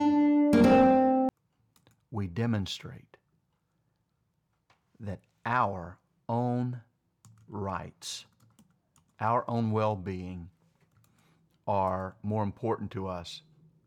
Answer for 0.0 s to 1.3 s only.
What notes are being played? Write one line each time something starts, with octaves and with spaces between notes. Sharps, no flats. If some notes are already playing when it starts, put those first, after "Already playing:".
Already playing: D4
A#3
C4